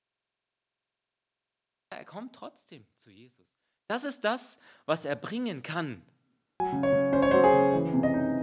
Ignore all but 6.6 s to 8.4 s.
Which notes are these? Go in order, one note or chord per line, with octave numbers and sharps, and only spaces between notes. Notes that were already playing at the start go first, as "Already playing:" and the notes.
Already playing: F#3 G#5
C#3
C#5
C#3
C#4 C5
C#5
F#3 C5
G#4
C#3
E3
C3
D#5
D#4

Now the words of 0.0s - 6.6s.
Er kommt trotzdem zu Jesus. Das ist das, was er bringen kann.